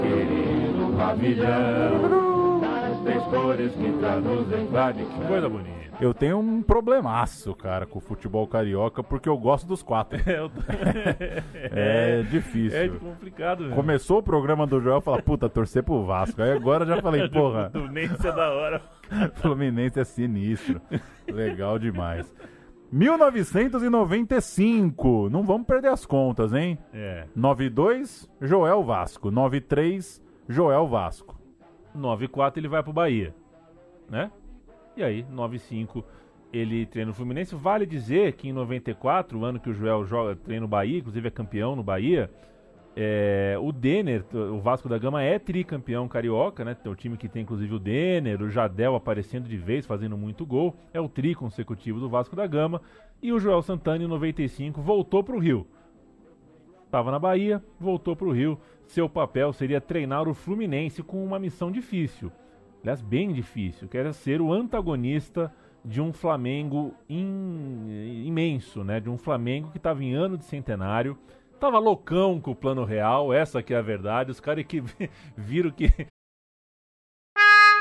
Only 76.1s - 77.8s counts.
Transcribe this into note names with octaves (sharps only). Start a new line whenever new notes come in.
G#4